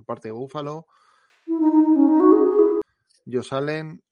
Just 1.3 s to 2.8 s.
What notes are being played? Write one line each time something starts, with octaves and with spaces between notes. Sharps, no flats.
E4
D#4
D#4
D#4
C#4
D#4
F#4
G#4
G#4
E4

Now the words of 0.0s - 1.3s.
parte de Buffalo.